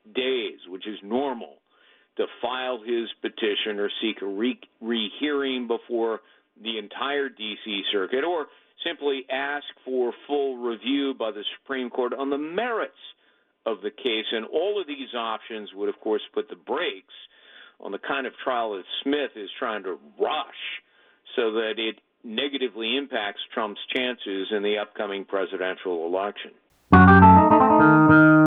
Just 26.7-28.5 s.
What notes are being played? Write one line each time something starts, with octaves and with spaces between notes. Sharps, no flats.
F#2 F#4
G4
A3 A4
D#4
A3 D#4
C4
D#4
D#3
D#3